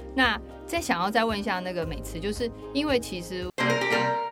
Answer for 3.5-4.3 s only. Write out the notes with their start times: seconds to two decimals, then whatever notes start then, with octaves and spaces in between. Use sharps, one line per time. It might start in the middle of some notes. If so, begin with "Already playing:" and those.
3.58 C3 G3 A#3 C5
3.70 A#4
3.81 G4
3.90 C3 G3 A#3 A#4